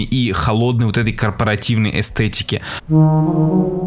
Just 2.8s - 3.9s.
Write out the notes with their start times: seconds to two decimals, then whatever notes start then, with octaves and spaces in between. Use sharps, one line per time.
2.88 D#3
3.25 F3
3.34 D#3
3.49 F#3
3.64 F3